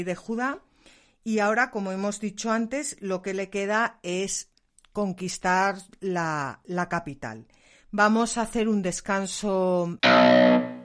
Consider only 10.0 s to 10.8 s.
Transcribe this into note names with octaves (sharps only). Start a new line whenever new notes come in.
B1